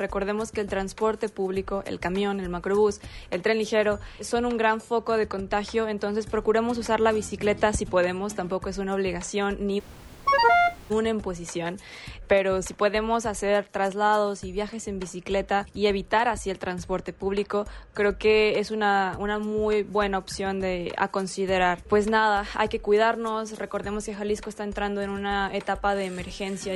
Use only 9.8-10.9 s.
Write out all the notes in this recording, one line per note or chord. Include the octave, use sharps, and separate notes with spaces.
C#6
C#5
A#5
A#4
F5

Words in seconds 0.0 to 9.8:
Recordemos que el transporte público, el camión, el macrobús, el tren ligero, son un gran foco de contagio, entonces procuremos usar la bicicleta si podemos, tampoco es una obligación ni